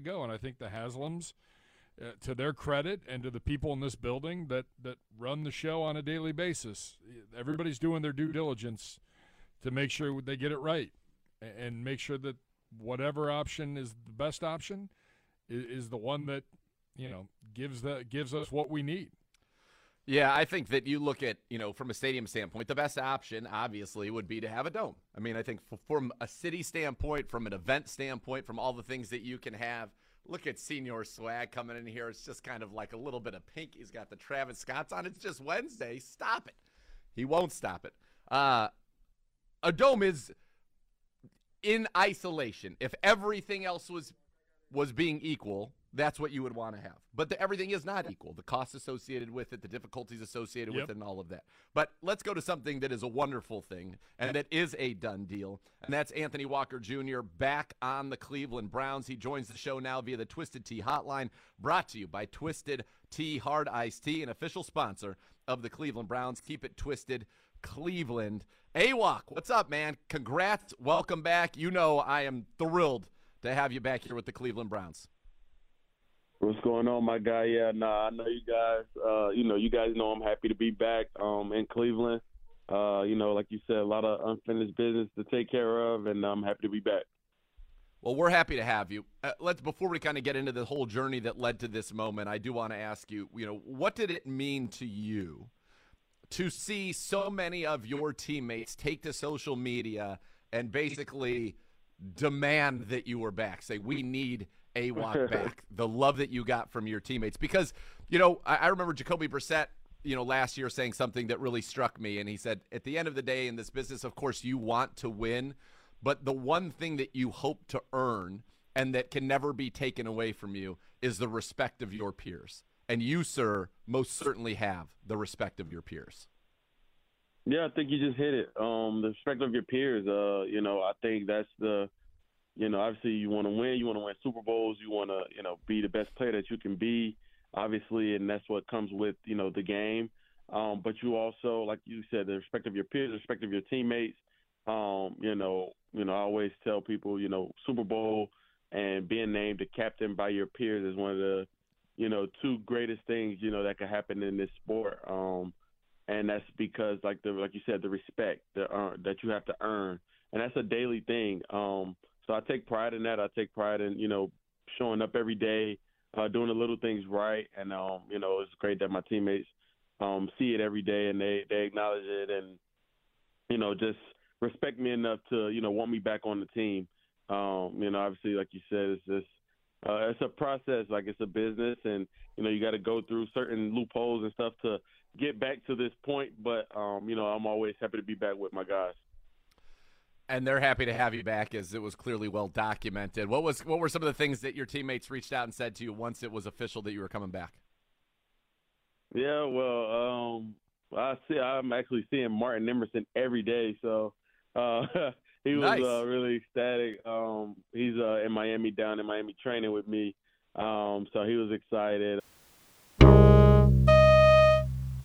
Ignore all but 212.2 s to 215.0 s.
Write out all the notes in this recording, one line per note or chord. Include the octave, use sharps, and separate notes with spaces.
C2 G#3
D#5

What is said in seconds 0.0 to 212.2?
go. And I think the Haslams– uh, to their credit and to the people in this building that, that run the show on a daily basis, everybody's doing their due diligence to make sure they get it right and make sure that whatever option is the best option is, is the one that you know gives the gives us what we need. Yeah, I think that you look at, you know, from a stadium standpoint, the best option obviously would be to have a dome. I mean, I think from a city standpoint, from an event standpoint, from all the things that you can have– Look at Senior Swag coming in here. It's just kind of like a little bit of pink. He's got the Travis Scotts on. It's just Wednesday. Stop it. He won't stop it. Uh, a dome is in isolation. If everything else was was being equal, that's what you would want to have. But the, everything is not equal. The costs associated with it, the difficulties associated yep. with it, and all of that. But let's go to something that is a wonderful thing and that is a done deal. And that's Anthony Walker Jr. back on the Cleveland Browns. He joins the show now via the Twisted Tea Hotline, brought to you by Twisted Tea Hard Iced Tea, an official sponsor of the Cleveland Browns. Keep it twisted. Cleveland. AWOC, what's up, man? Congrats. Welcome back. You know I am thrilled to have you back here with the Cleveland Browns. What's going on, my guy? Yeah, nah, I know you guys. Uh, you know, you guys know I'm happy to be back um, in Cleveland. uh, you know, like you said, a lot of unfinished business to take care of, and I'm happy to be back. Well, we're happy to have you. Uh, let's before we kind of get into the whole journey that led to this moment, I do want to ask you, you know, what did it mean to you to see so many of your teammates take to social media and basically demand that you were back? Say, we need Awak back. the love that you got from your teammates, because you know, I, I remember Jacoby Brissett you know, last year saying something that really struck me. And he said, at the end of the day, in this business, of course, you want to win, but the one thing that you hope to earn and that can never be taken away from you is the respect of your peers. And you, sir, most certainly have the respect of your peers. Yeah, I think you just hit it. Um, the respect of your peers. Uh, you know, I think that's the, you know, obviously you want to win. You want to win Super Bowls. You want to, you know, be the best player that you can be obviously, and that's what comes with you know the game. Um, but you also, like you said, the respect of your peers, the respect of your teammates. Um, you know, you know, I always tell people, you know, Super Bowl and being named a captain by your peers is one of the, you know, two greatest things you know that could happen in this sport. Um, and that's because, like the like you said, the respect that uh, that you have to earn, and that's a daily thing. Um, so I take pride in that. I take pride in you know showing up every day, uh, doing the little things right, and um, you know it's great that my teammates um, see it every day and they they acknowledge it and you know just respect me enough to you know want me back on the team. Um, you know, obviously, like you said, it's just uh, it's a process, like it's a business, and you know you got to go through certain loopholes and stuff to get back to this point. But um, you know, I'm always happy to be back with my guys and they're happy to have you back as it was clearly well documented. What was what were some of the things that your teammates reached out and said to you once it was official that you were coming back? Yeah, well, um, I see. I'm actually seeing Martin Emerson every day, so uh, he was nice. uh, really ecstatic. Um, he's uh, in Miami, down in Miami, training with me, um, so he was excited.